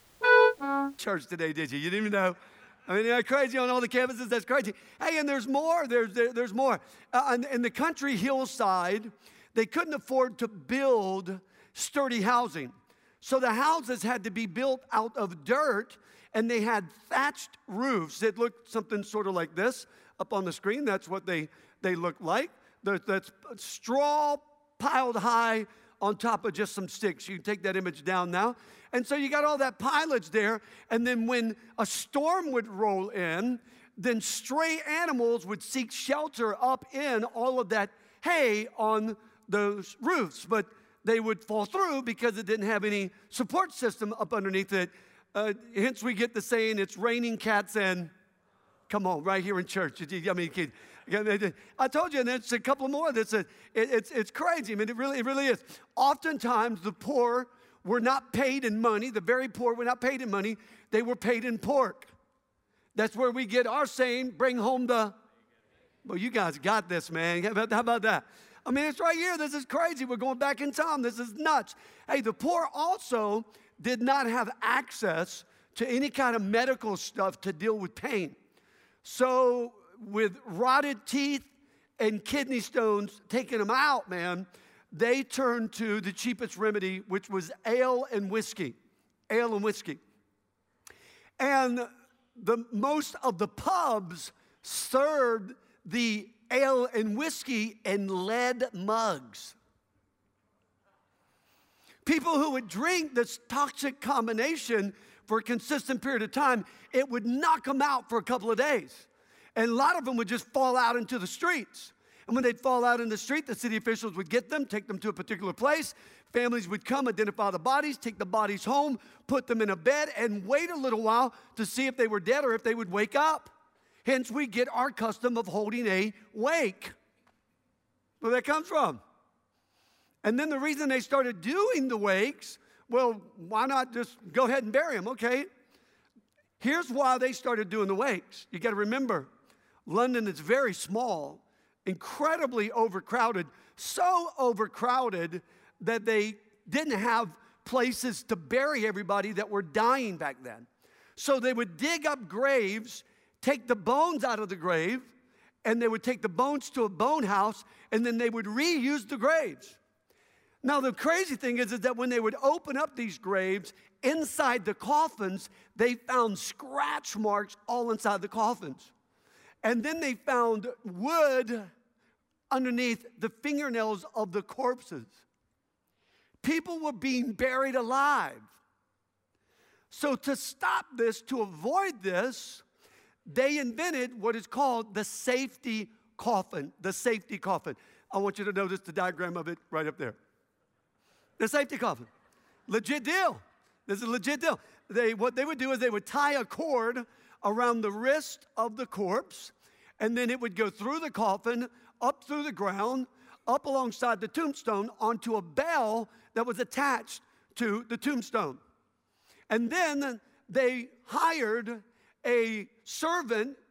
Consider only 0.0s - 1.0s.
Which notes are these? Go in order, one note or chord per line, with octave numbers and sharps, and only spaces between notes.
A4 B4
C#4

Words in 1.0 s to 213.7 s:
church today, did you? You didn't even know. I mean, that's crazy on all the campuses. That's crazy. Hey, and there's more. There's, there, there's more. Uh, in, in the country hillside, they couldn't afford to build sturdy housing. So the houses had to be built out of dirt, and they had thatched roofs that looked something sort of like this up on the screen. That's what they, they looked like. That's straw piled high on top of just some sticks. You can take that image down now. And so you got all that pilage there. And then when a storm would roll in, then stray animals would seek shelter up in all of that hay on those roofs. But they would fall through because it didn't have any support system up underneath it. Uh, hence, we get the saying, it's raining cats and Come on, right here in church. I mean, I told you, and there's a couple more. That's a, it, it's, it's crazy. I mean, it really, it really is. Oftentimes, the poor were not paid in money. The very poor were not paid in money. They were paid in pork. That's where we get our saying, bring home the. Well, you guys got this, man. How about that? I mean, it's right here. This is crazy. We're going back in time. This is nuts. Hey, the poor also did not have access to any kind of medical stuff to deal with pain. So, with rotted teeth and kidney stones taking them out, man, they turned to the cheapest remedy, which was ale and whiskey. Ale and whiskey. And the most of the pubs served the ale and whiskey in lead mugs. People who would drink this toxic combination for a consistent period of time, it would knock them out for a couple of days. And a lot of them would just fall out into the streets. And when they'd fall out in the street, the city officials would get them, take them to a particular place. Families would come, identify the bodies, take the bodies home, put them in a bed, and wait a little while to see if they were dead or if they would wake up. Hence, we get our custom of holding a wake. Where that comes from. And then the reason they started doing the wakes well, why not just go ahead and bury him? Okay. Here's why they started doing the wakes. You got to remember, London is very small, incredibly overcrowded, so overcrowded that they didn't have places to bury everybody that were dying back then. So they would dig up graves, take the bones out of the grave, and they would take the bones to a bone house, and then they would reuse the graves. Now, the crazy thing is, is that when they would open up these graves, inside the coffins, they found scratch marks all inside the coffins. And then they found wood underneath the fingernails of the corpses. People were being buried alive. So, to stop this, to avoid this, they invented what is called the safety coffin. The safety coffin. I want you to notice the diagram of it right up there. The safety coffin. Legit deal. This is a legit deal. They, what they would do is they would tie a cord around the wrist of the corpse, and then it would go through the coffin, up through the ground, up alongside the tombstone onto a bell that was attached to the tombstone. And then they hired a servant